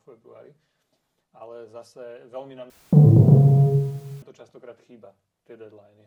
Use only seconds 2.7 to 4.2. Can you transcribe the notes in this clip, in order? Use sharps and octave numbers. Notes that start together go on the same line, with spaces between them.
D3
A2
C3
C#3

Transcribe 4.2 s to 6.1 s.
to častokrát chýba, tie deadliny,